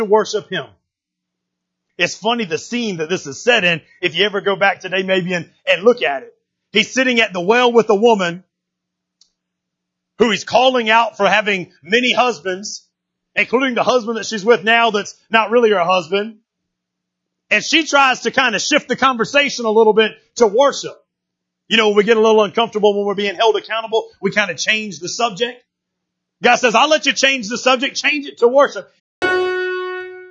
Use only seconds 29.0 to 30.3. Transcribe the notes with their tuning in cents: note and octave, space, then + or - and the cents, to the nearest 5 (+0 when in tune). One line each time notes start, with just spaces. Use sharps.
F#4 -20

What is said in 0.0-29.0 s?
worship Him. It's funny the scene that this is set in. If you ever go back today maybe and, and look at it. He's sitting at the well with a woman who he's calling out for having many husbands, including the husband that she's with now that's not really her husband. And she tries to kind of shift the conversation a little bit to worship. You know, when we get a little uncomfortable when we're being held accountable, we kind of change the subject. God says, I'll let you change the subject, change it to worship.